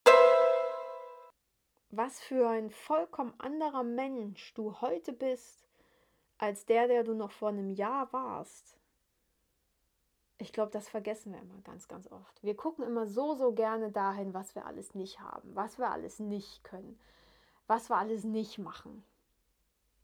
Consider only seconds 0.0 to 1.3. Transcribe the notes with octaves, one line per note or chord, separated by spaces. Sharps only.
B4 C5 E5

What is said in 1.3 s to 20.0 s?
was für ein vollkommen anderer Mensch du heute bist, als der, der du noch vor einem Jahr warst. Ich glaube, das vergessen wir immer ganz, ganz oft. Wir gucken immer so, so gerne dahin, was wir alles nicht haben, was wir alles nicht können was wir alles nicht machen.